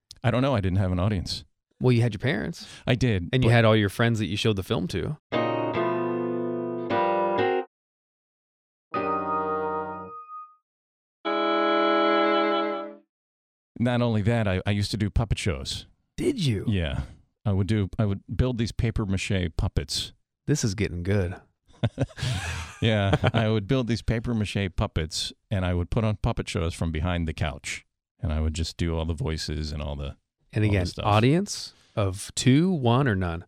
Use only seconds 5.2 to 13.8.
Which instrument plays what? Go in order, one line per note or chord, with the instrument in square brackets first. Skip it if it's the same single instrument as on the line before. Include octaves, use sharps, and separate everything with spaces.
[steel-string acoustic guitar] A#2 C#3 D#4 F#4 D#5
B2 F3 A3 B3
G2 F3 G3 A#4 B4
C4 F#4 G#4 A#4
[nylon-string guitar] F#2 D4 G4 [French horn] D#3 [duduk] A#4 [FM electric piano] D#6
[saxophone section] G#3 D4 E4